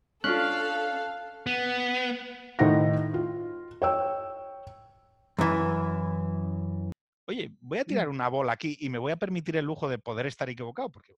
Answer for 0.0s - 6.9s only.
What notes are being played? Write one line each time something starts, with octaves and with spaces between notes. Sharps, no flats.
C#4 D4 F4 A4 F5 F#6
B3
A2 D#3 D#4 C5 F#5 A#6
F4
C#5 G5 E6
F#2 E3